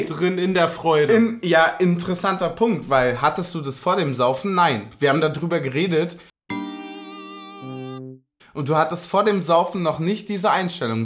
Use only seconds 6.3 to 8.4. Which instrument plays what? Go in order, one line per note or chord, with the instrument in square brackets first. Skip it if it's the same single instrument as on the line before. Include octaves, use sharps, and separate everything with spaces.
[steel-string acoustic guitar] G3 A#3 D#4 [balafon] D4 [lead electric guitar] G4
[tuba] C3